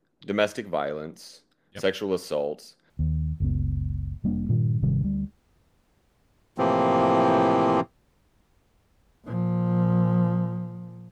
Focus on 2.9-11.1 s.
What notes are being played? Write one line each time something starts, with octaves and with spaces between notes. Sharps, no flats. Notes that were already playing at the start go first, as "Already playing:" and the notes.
D#2
F#1 C#2 B3
F1 G3 A#3 D4
G2 A#2 D#3 G3
G#1 C3 D#3 G3
D2 G3
A2 C3 E3 F3 A#3 C4
A#2 F3